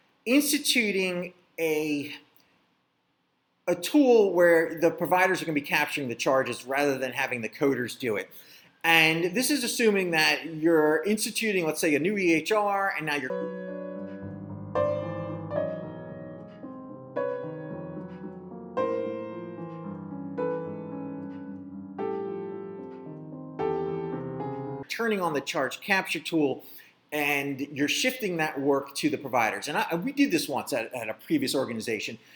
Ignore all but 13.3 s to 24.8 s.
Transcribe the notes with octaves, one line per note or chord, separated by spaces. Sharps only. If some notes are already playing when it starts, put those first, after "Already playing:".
Already playing: F#3 B4 C#5
F#3
D4
G2
G#1
G#1
G#1 C5 D5
E3
E3
D5
F#3 C#5 D#5
B1
B1
G#3
C4
C3
C3 B4 C#5
D#3
F2
F#3
F#3
A#3
A2 A#4 C5
A2
F3
E3
G2
C#4
E3 A4 B4
G#2
C#4
G2
G2
G2
A2 G4 A4
F3
F3
C4
D#3
C4
E2 G4 A4
E2
C3
C#3 G#4
C#3